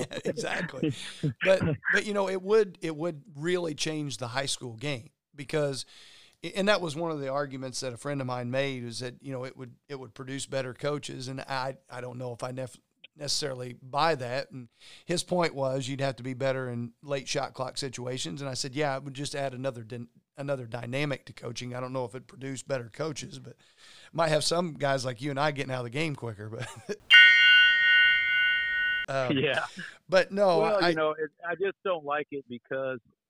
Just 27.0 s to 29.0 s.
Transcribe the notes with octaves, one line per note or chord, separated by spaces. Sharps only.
F#6 A#6 C7 C#7 F7 G7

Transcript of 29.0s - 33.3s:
um, yeah. but no well, I, you know, it, I just don't like it because